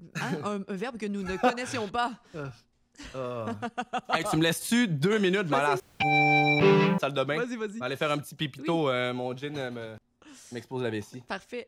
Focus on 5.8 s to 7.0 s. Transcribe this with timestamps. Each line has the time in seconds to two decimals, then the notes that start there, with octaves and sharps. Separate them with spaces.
6.02 D3 G5
6.60 E3 G3 B4